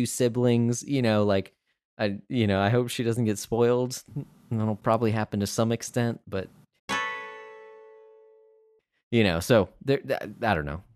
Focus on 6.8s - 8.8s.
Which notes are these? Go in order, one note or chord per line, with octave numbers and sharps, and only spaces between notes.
A4 B4 C#5